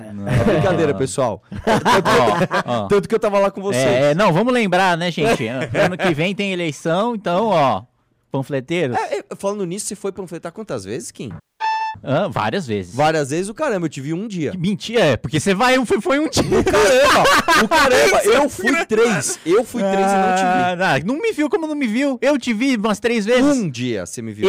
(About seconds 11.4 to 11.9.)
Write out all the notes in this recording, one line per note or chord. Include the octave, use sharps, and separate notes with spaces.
A5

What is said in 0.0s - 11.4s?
Não. É brincadeira, pessoal. Tanto que eu tava lá com vocês. É, não, vamos lembrar, né, gente? ano que vem tem eleição, então, ó, panfleteiros. É, é, falando nisso, você foi panfletar quantas vezes, Kim?